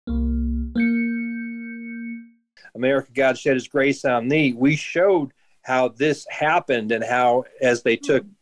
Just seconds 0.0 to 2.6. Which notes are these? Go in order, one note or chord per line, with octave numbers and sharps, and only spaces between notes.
C2 A#3
A#3 G6 C#7